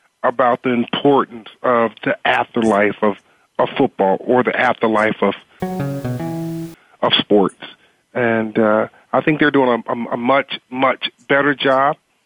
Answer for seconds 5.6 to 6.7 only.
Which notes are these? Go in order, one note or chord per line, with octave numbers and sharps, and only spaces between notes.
F#3
C#3
B2
E3